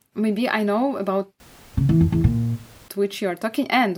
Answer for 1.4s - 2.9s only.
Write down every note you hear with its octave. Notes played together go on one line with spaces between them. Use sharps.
C#3
E3
F2
E2
A#2